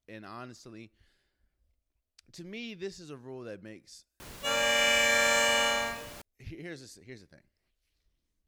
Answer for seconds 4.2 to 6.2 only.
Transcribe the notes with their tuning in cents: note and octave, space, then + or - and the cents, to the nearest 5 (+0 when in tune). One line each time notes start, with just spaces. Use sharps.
A#3 -10 C#4 +0 D5 +0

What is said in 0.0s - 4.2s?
And honestly, to me, this is a rule that makes